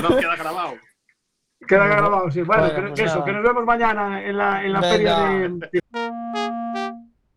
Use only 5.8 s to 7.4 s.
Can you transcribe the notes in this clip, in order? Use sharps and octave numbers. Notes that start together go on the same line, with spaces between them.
A#3 A#4
G#4
G4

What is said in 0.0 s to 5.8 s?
No queda grabado. Queda grabado, sí. Bueno, pues que eso, que nos vemos mañana en la, en la feria de, de